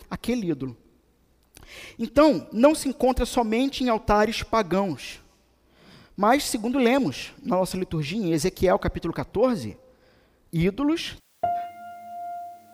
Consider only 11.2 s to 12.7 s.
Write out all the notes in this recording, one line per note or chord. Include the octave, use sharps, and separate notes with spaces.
F5